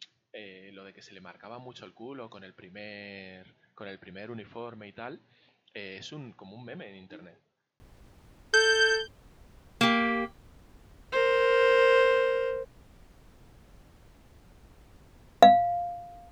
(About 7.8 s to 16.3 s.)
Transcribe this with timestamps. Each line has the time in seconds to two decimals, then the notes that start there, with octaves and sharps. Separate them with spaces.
8.54 A4 G6
9.81 A#3 G4
11.12 A#4 C5
15.42 F5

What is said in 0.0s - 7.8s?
eh, lo de que se le marcaba mucho el culo con el primer, con el primer uniforme y tal, eh, es un como un meme en internet.